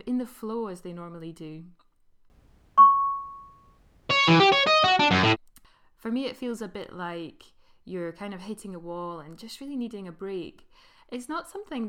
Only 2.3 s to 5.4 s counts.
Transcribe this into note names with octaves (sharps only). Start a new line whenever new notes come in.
C#6
C#5
E3
G4
C#5
D#5
F#4
D4
F#2
A2